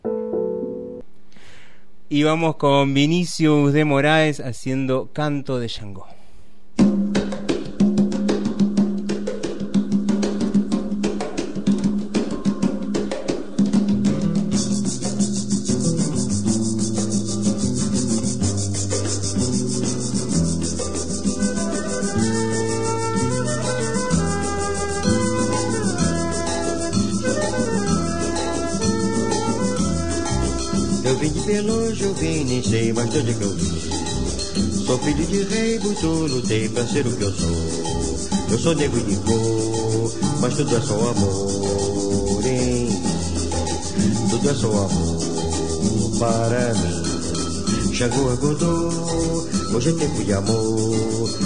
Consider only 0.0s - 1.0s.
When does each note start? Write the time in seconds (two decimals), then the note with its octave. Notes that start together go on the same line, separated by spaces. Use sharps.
0.05 A3 A4 B4
0.33 F#3 A4 B4
0.62 C4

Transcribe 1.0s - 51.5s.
y vamos con Vinicius de Moraes haciendo Canto de Shango. De que eu vim. Sou filho de rei, muito lutei pra ser o que eu sou. Eu sou negro de cor, mas tudo é só amor mim. Tudo é só amor para mim. Xangô acordou, hoje é tempo de amor,